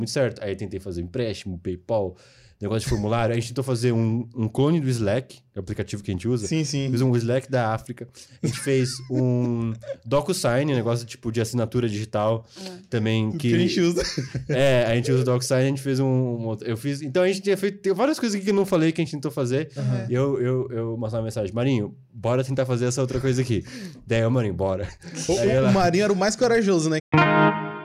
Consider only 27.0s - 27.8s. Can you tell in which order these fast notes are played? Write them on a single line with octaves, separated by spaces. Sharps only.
D#3 F4 D#4 G#3